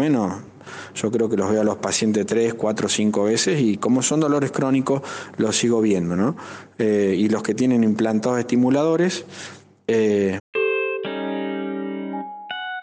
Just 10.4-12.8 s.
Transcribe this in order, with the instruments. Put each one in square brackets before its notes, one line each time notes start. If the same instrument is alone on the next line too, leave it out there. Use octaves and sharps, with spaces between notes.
[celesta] G4 A4 [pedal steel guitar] C5
[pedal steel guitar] G3 C#4 D#4
[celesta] G#5
[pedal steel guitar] F#5